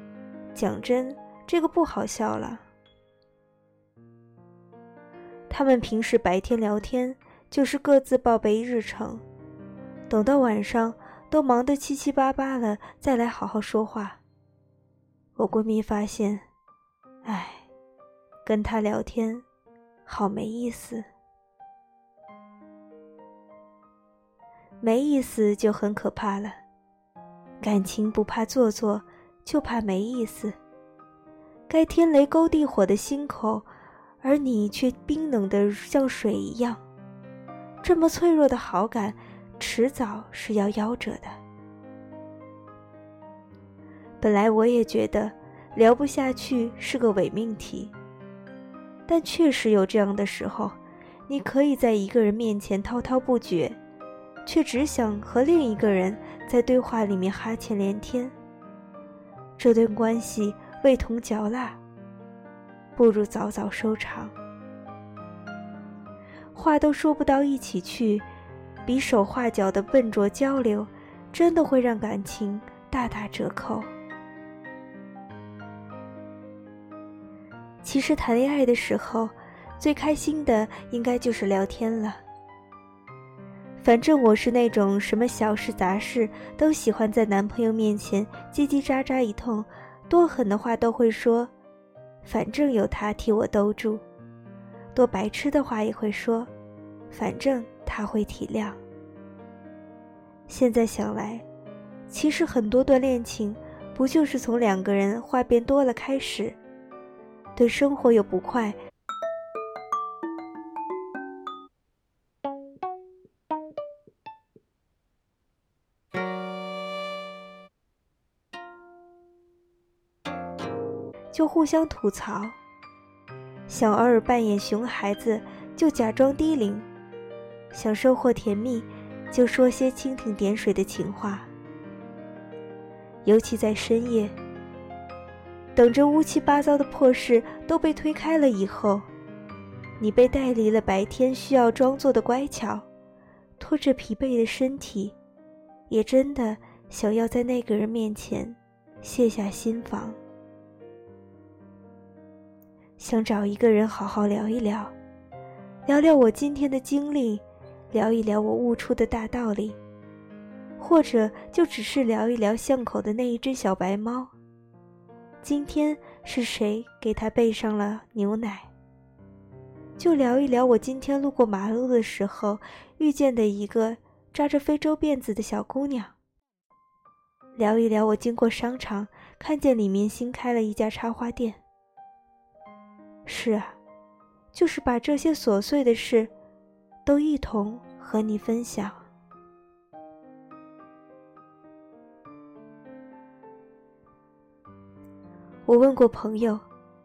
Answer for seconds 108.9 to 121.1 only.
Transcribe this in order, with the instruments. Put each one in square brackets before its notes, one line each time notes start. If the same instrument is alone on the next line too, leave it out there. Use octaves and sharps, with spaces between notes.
[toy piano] E6
E5
A4
F#5
D6
E4
F#5
D#4
A5
F#4
C#4
D#6
[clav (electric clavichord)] C#4
F#4
D#4
D5
A5
[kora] F#3 A#4 [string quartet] D5
[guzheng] F4 A#5
F2 F3 D4 C#5 F5
G#2 C3 E3 A#3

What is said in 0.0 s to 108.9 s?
：“讲真，这个不好笑了。”他们平时白天聊天就是各自报备日程，等到晚上都忙得七七八八了，再来好好说话。我闺蜜发现，唉，跟他聊天好没意思，没意思就很可怕了。感情不怕做作，就怕没意思。该天雷勾地火的心口，而你却冰冷的像水一样。这么脆弱的好感，迟早是要夭折的。本来我也觉得聊不下去是个伪命题，但确实有这样的时候，你可以在一个人面前滔滔不绝，却只想和另一个人在对话里面哈欠连天。这段关系。味同嚼蜡，不如早早收场。话都说不到一起去，比手画脚的笨拙交流，真的会让感情大打折扣。其实谈恋爱的时候，最开心的应该就是聊天了。反正我是那种什么小事杂事都喜欢在男朋友面前叽叽喳喳一通。多狠的话都会说，反正有他替我兜住；多白痴的话也会说，反正他会体谅。现在想来，其实很多段恋情不就是从两个人话变多了开始，对生活有不快